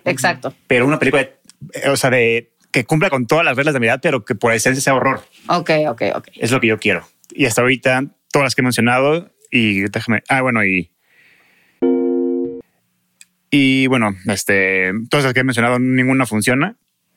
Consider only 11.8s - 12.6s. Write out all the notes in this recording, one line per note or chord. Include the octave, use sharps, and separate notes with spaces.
C4 F4 A#4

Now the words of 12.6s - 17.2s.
y bueno, este, todas las que he mencionado, ninguna funciona.